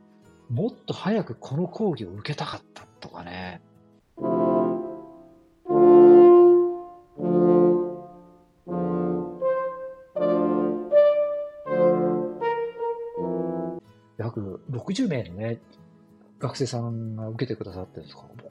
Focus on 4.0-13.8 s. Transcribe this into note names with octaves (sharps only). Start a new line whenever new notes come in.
D2 C3 F3 E4
D2 D3 F3 F4
D2 D3 F3
E2 D3 F3
C5
D2 D3 F3 D5
D5
D2 D3 F3 C5
A#4
A#4
F2 E3 A#4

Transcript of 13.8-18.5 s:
約60名のね、学生さんが受けてくださってるんですか、